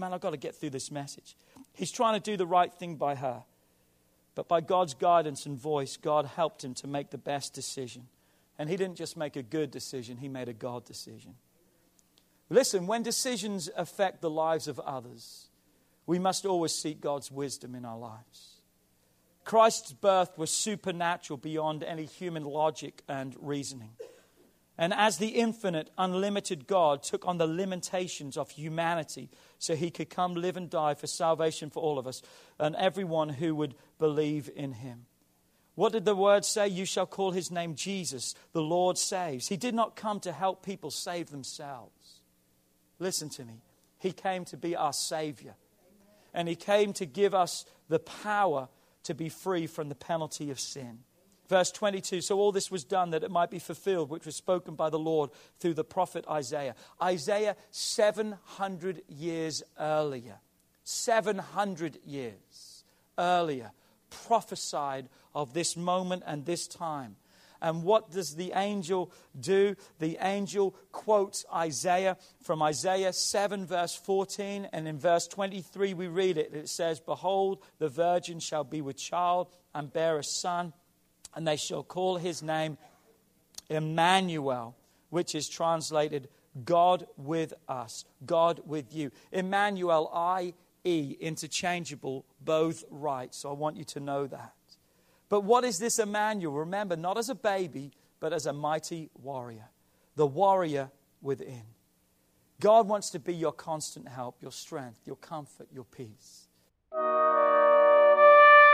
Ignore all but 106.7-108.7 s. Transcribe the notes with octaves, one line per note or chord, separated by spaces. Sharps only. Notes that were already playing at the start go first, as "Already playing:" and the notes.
A#3 D#4 F#4 D#5
D5
D5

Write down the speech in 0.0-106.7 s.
Man, I've got to get through this message. He's trying to do the right thing by her. But by God's guidance and voice, God helped him to make the best decision. And he didn't just make a good decision, he made a God decision. Listen, when decisions affect the lives of others, we must always seek God's wisdom in our lives. Christ's birth was supernatural beyond any human logic and reasoning. And as the infinite, unlimited God took on the limitations of humanity so he could come, live, and die for salvation for all of us and everyone who would believe in him. What did the word say? You shall call his name Jesus, the Lord saves. He did not come to help people save themselves. Listen to me. He came to be our Savior. And he came to give us the power to be free from the penalty of sin. Verse 22 So all this was done that it might be fulfilled, which was spoken by the Lord through the prophet Isaiah. Isaiah, 700 years earlier. 700 years earlier prophesied of this moment and this time. And what does the angel do? The angel quotes Isaiah from Isaiah 7, verse 14. And in verse 23, we read it. It says, Behold, the virgin shall be with child and bear a son, and they shall call his name Emmanuel, which is translated God with us, God with you. Emmanuel, I E, interchangeable, both right. So I want you to know that. But what is this Emmanuel? Remember, not as a baby, but as a mighty warrior, the warrior within. God wants to be your constant help, your strength, your comfort, your peace.